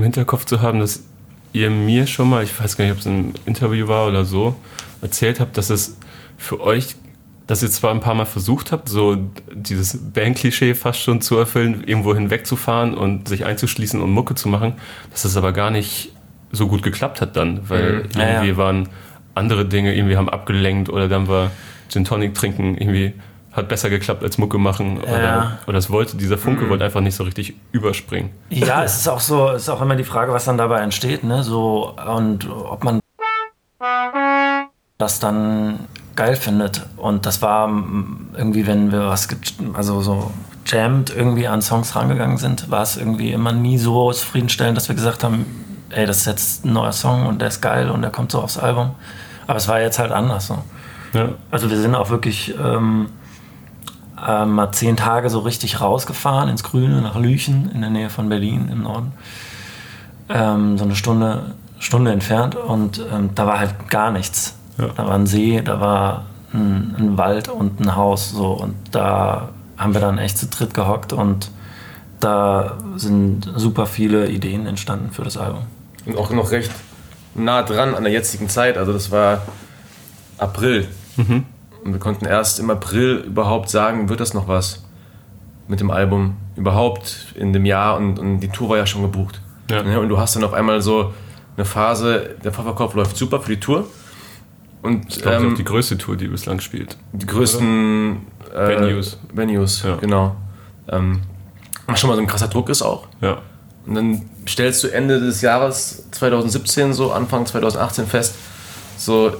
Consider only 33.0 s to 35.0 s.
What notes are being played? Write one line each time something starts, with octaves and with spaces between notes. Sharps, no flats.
A4
B3
C#4